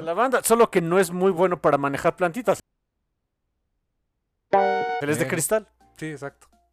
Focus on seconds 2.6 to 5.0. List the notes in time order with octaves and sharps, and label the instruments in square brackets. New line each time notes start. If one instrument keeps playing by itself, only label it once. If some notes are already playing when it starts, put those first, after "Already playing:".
[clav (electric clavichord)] G3 [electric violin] A#4 F#5